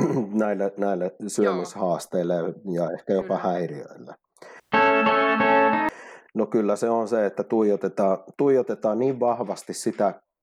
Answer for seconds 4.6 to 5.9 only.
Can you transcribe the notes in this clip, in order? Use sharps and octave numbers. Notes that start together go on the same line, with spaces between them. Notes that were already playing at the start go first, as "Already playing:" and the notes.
A3 C#4 A4 C#5
A3 C#4 A4 C#5
A3 C#4 A4 C#5
D#4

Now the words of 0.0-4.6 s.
näille, näille syömishaasteille Joo. ja ehkä jopa kyllä. häiriöille.